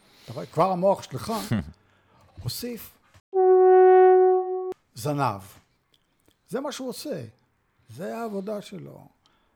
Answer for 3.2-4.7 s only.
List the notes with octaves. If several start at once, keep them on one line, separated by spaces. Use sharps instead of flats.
F#4